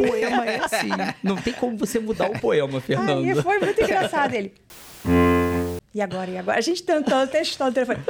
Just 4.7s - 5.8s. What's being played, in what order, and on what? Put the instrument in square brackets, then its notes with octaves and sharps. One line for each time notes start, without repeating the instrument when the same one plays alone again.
[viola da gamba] F2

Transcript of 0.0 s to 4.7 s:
poema é assim. Não tem como você mudar o poema, Fernando. Aí foi muito engraçado ele.